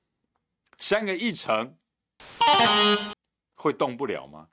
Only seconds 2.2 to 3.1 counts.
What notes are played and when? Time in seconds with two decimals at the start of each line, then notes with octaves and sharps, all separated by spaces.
2.41 A#4
2.47 D4
2.53 G4
2.59 A#3
2.65 G#3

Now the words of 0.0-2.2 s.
删个一成